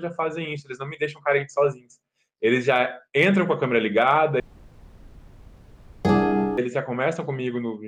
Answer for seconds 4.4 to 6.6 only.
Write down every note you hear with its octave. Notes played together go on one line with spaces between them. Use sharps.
C2 D4 G#4